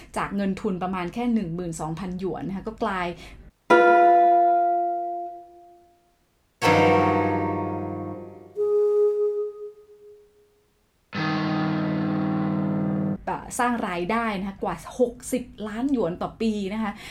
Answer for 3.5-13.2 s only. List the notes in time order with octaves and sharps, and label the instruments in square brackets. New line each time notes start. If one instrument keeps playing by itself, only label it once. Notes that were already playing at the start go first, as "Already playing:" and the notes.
[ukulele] F4 B4
[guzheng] G2 D#3 F3 F#3 C#5
[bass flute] G#4
[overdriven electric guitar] G2 D#3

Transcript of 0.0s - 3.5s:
จากเงินทุนประมาณแค่ 12,000 หยวนนะคะก็กลาย